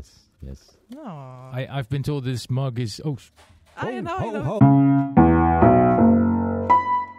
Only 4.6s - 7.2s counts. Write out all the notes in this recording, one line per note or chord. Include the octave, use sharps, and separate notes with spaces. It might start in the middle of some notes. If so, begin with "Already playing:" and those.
C#3
E2
B1
F#1
B5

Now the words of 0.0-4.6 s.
Yes, yes. No, I, I've been told this mug is oh, I Ho, know, ho, I know ho.